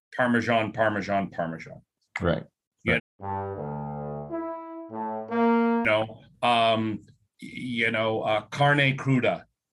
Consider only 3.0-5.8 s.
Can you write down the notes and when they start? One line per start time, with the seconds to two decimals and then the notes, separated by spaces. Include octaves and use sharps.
3.20 G2
3.55 D2
4.30 E4
4.90 A2
5.29 A#3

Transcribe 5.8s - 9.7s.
know, um, you know, uh, carne cruda,